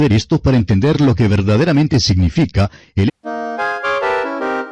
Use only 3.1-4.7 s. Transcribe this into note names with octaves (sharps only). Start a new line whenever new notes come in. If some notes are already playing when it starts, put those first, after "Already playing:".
A#3 D#4
G#4 C5 F5 G#5
G#4 C#5 C6 D6 F6
G4 A#4 B4 E5 A5
C#4 E4
C4 D#4 G4 A#4